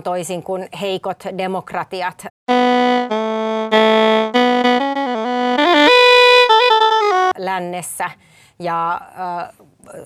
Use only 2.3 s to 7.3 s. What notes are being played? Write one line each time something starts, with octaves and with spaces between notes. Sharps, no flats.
B3
A3
A3
B3
B3
C#4
C#4
B3
A3
B3
D4
F4
D4
B4
A4
B4
A4
A4
A4
G#4
F#4